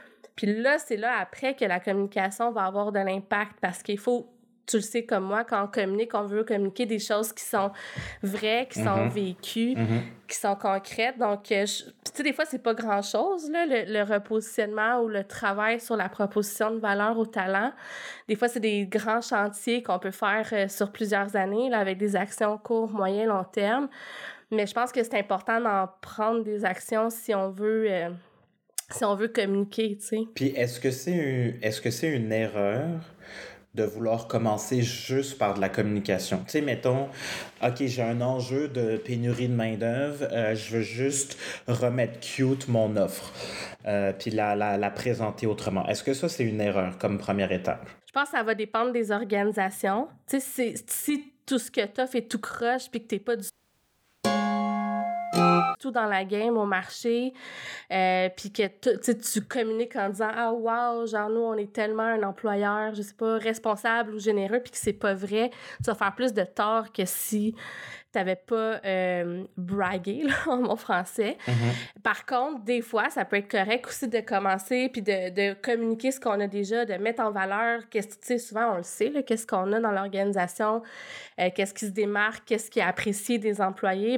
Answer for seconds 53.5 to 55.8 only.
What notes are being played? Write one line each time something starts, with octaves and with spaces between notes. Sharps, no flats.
G#3 C#5 F5
F2 F3 G4 G#4 G5 D#6 E6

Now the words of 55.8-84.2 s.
tout dans la game au marché euh, puis que tu communiques en disant ah wow genre nous on est tellement un employeur je sais pas responsable ou généreux puis que c'est pas vrai. Tu vas faire plus de tort que si t'avais pas euh, bragué là, en mon français. Mm-hmm. Par contre, des fois, ça peut être correct aussi de commencer puis de, de communiquer ce qu'on a déjà, de mettre en valeur. Qu'est-ce tu sais, souvent on le sait là, qu'est-ce qu'on a dans l'organisation, euh, qu'est-ce qui se démarque, qu'est-ce qui est apprécié des employés.